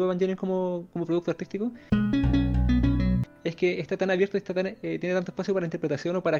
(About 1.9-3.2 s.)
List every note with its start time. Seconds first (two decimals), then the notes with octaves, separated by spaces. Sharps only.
1.92 B2 G#3
2.13 C#4
2.23 B1
2.33 C#4
2.54 B1
2.69 B3
2.83 B2 C#4
3.00 F#3